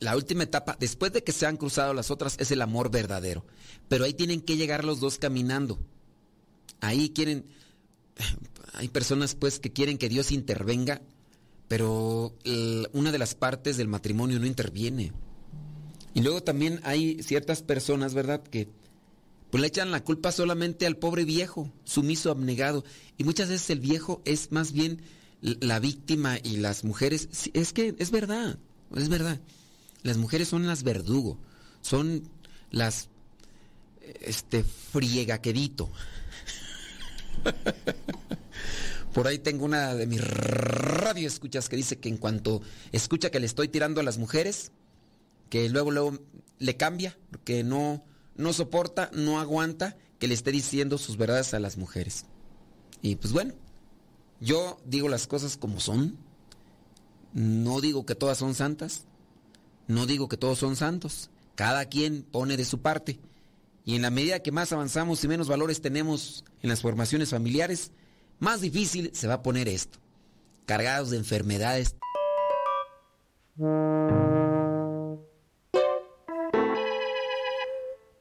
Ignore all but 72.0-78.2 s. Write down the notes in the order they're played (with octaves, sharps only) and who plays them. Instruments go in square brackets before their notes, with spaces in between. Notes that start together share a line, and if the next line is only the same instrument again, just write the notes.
[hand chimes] B5
D5
B5
C#5
D6
[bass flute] D#3
[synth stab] G#2 C3
F#4 C5 D5
[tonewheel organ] E4 [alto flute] E5
[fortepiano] A3 [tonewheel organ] C4 E4 F#4 [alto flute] A#4
[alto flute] C5 [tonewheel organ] G#5 B5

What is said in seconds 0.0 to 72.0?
la última etapa, después de que se han cruzado las otras, es el amor verdadero. Pero ahí tienen que llegar los dos caminando. Ahí quieren, hay personas pues que quieren que Dios intervenga, pero una de las partes del matrimonio no interviene. Y luego también hay ciertas personas, ¿verdad?, que pues le echan la culpa solamente al pobre viejo, sumiso, abnegado. Y muchas veces el viejo es más bien la víctima y las mujeres. Es que es verdad, es verdad. Las mujeres son las verdugo, son las este friegaquedito. Por ahí tengo una de mis radio escuchas que dice que en cuanto escucha que le estoy tirando a las mujeres, que luego luego le cambia, porque no no soporta, no aguanta que le esté diciendo sus verdades a las mujeres. Y pues bueno, yo digo las cosas como son. No digo que todas son santas. No digo que todos son santos. Cada quien pone de su parte. Y en la medida que más avanzamos y menos valores tenemos en las formaciones familiares, más difícil se va a poner esto. Cargados de enfermedades,